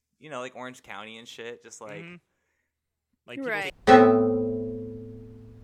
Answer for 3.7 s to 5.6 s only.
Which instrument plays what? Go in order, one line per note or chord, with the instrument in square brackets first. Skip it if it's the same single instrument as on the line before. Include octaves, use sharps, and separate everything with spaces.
[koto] A2 B3 C4 E5